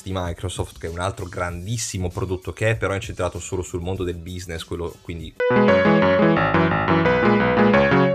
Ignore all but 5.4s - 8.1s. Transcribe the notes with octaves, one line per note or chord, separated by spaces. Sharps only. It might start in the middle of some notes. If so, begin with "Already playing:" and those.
Already playing: B4
B2
G#3
F#2 C#5
E3 G#3
F#2
E3 G#3
G#1
F#2 E3
G#1
F#2 E3
B1 B4
A#2 G#3
B1
A#2 G#3
C#2 C#5
C#3 F#3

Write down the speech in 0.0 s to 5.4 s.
di Microsoft, che è un altro grandissimo prodotto che è però incentrato solo sul mondo del business, quello, quindi